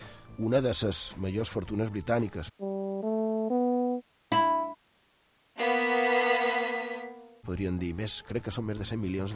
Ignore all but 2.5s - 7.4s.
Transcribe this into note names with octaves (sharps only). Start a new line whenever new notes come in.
G3
A3
B3
E4
A#3 B3 B6